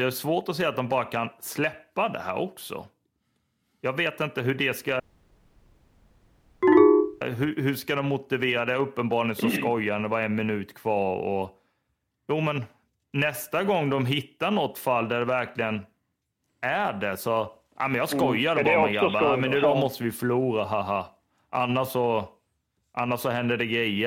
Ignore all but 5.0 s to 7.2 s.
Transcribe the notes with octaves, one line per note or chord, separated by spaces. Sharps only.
D#4 F4 F#4 G#4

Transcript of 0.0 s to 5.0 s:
Det är svårt att säga att de bara kan släppa det här också. Jag vet inte hur det ska...